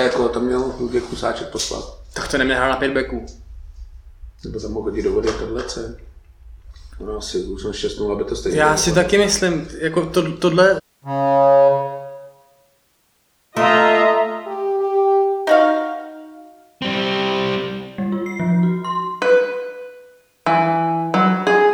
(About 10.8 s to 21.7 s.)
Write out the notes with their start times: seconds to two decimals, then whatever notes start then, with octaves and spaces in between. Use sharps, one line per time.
11.05 C#3
13.57 A3 F4 D#5 E5 A#5
14.46 G4
14.80 G4
15.47 D#4 F#4 F5
16.82 G3 C4
17.98 G3
18.12 F4
18.26 C7
18.40 F3
18.63 F#4
18.84 C6
19.22 B4
20.46 E3
21.14 F#3
21.47 G#4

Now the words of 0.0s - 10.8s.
jako to měl Luděk Kusáček poslat. Tak to neměl hrát na pět backů. Nebo tam mohl hodit do vody tohlece. No asi už jsem 6 aby to stejně Já si taky myslím, jako to, tohle